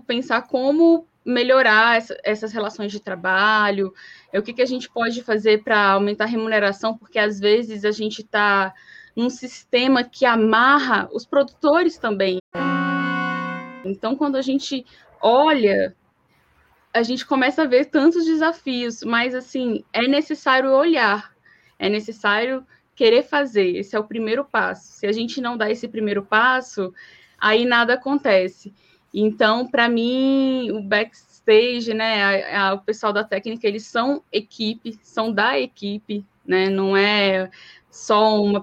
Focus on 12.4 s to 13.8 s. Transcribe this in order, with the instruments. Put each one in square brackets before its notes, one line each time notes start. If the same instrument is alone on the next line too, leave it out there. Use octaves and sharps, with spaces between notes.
[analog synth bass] F3 [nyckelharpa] C4 C#4 [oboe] F#4
[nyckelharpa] B3 C5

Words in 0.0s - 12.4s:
pensar como melhorar essa, essas relações de trabalho, é o que, que a gente pode fazer para aumentar a remuneração, porque às vezes a gente está num sistema que amarra os produtores também.